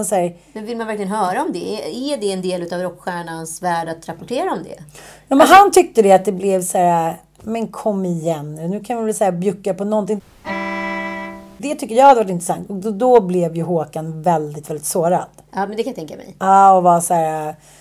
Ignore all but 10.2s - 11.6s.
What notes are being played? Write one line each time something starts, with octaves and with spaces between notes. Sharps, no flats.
G3 E4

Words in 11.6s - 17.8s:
Det tycker jag hade varit intressant. Och då, då blev ju Håkan väldigt, väldigt sårad. Ja, men det kan jag tänka mig. Ja, och var så här,